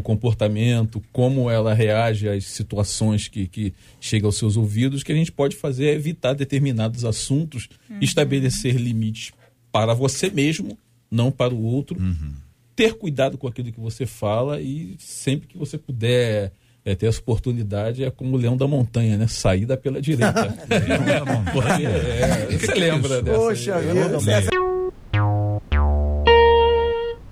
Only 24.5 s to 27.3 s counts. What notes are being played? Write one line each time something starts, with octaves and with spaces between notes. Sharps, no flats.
F#4
G#2
D2
A#4